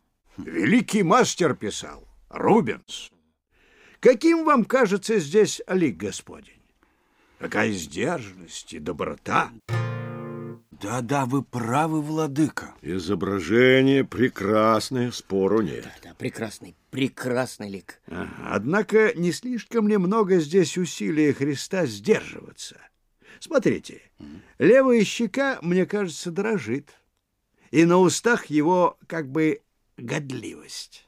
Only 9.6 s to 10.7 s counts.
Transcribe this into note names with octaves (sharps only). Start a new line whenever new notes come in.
A#2 D3 F3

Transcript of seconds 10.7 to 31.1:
Да-да, вы правы, владыка. Изображение прекрасное, спору нет. Да, прекрасный, прекрасный лик. Ага, Однако не слишком ли много здесь усилия Христа сдерживаться? Смотрите, левая щека, мне кажется, дрожит, и на устах его как бы годливость.